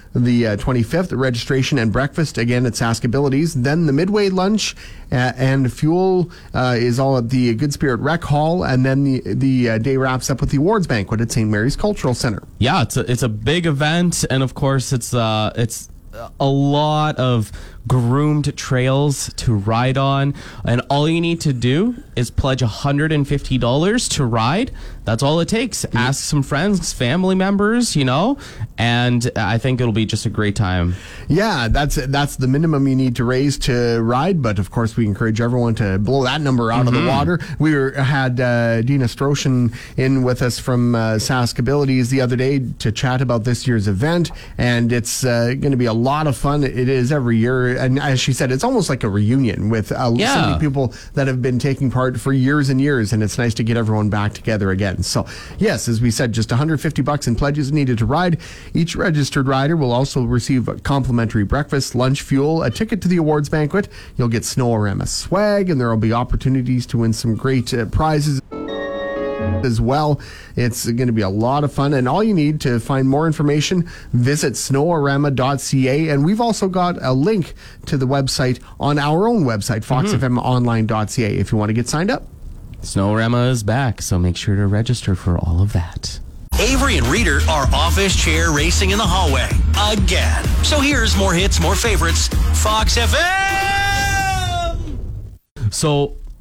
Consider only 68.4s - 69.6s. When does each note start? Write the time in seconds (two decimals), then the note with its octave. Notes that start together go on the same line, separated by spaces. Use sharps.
68.51 F1 A4
68.68 G2 C#5 A#6
68.94 G#2
69.16 G1 G#4
69.39 F1 F#2 A3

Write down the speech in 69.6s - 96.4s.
as well. It's going to be a lot of fun, and all you need to find more information, visit snoworama.ca, and we've also got a link to the website on our own website, foxfmonline.ca, if you want to get signed up. Snoworama is back, so make sure to register for all of that. Avery and Reader are office chair racing in the hallway again. So here's more hits, more favorites. Fox FM. So